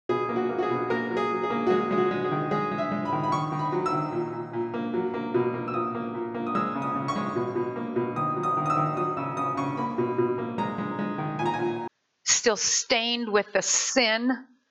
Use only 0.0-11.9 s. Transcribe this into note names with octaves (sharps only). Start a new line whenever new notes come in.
B2 G#4
A#3
F#4
A#3
F#4
G#4
B2
A#3 A#4
F#3
G#4
F#3
G#4
A#3
F#4
G#3 G#4
G#3 G#4
F#4
G#3
G#4
D#3
G#3 G#4
G#3
E5
G#3
B5
D#3
B5
D#3 C#6
D#3
B5
F#3
E6
D#3
A#2
A#2
A#2
A#3
F#3
A#3
B2
A#3
E6
A#2 D#6
A#3
A#2
A#3
D#6
G#3 E6
C#3
D#6
C#3
C#6
G#3
B2
B2
A#3
B2
D#3 D#6
F#3
D#6
D#3
D#6
E6
D#3
F#3 D#6
C#3 E6
C#3 D#6
C#3 C#6
A#3 B5
B2
B2
A#3
G#3 A#5
G#3
G#3
D#3
A#2 G#5
A#5
G#5
A#2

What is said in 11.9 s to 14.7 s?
still stained with the sin